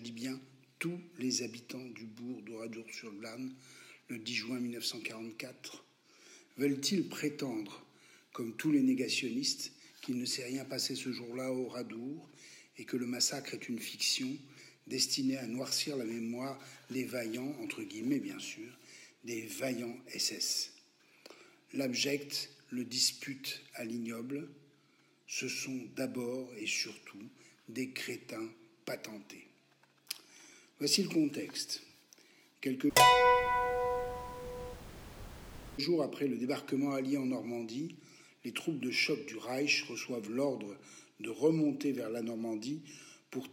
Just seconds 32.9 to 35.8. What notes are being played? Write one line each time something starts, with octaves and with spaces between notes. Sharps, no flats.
B4 F#5